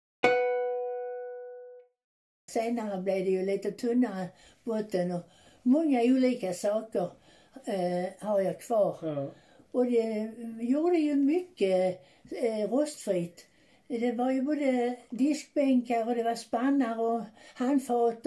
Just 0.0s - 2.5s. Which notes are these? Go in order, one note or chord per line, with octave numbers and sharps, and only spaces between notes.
B4 F#5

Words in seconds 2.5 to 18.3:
senare blev det ju lite tunnare botten och många olika saker eh, har jag kvar. Ja. Och det gjorde ju mycket eh, rostfritt. Det var ju både diskbänkar och det var spannar och handfat